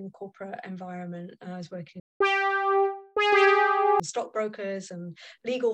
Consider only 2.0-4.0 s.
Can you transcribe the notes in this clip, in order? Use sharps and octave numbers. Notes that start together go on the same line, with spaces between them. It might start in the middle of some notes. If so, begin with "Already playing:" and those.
G4
G#4
G4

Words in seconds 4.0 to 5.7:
in stockbrokers and legal